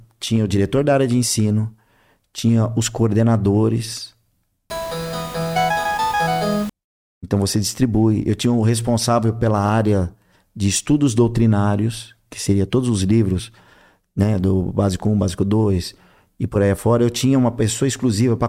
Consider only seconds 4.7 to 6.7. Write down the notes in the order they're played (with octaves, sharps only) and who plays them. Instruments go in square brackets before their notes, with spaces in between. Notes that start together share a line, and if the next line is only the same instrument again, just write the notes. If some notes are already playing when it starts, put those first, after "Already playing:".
[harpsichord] E4
E3
B3
E3
[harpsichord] E4 [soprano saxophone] F#5
[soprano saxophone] G#5
[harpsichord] B3
[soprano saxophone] G#5
[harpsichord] B3 [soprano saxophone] A5
[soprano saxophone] G#5
[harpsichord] E3
[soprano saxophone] F#5
[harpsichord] G#3